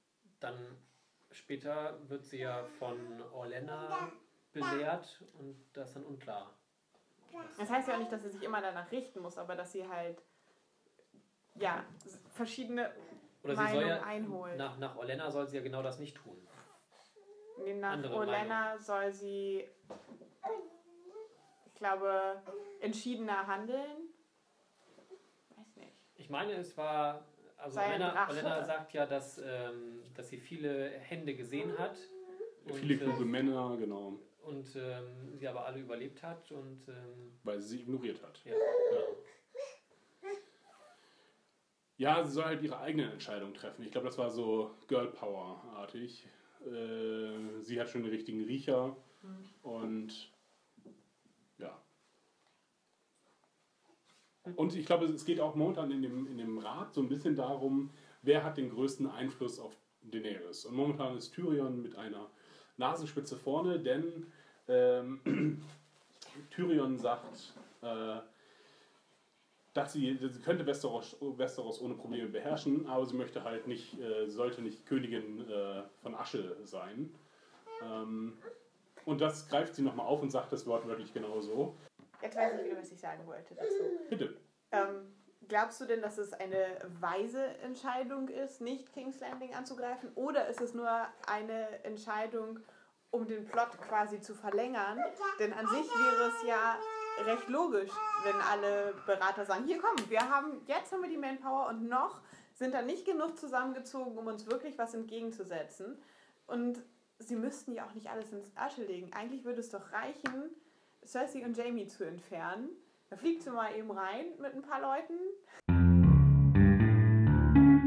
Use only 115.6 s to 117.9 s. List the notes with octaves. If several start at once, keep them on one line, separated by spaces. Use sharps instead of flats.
F2
C#2
G2
A2
D2
C#4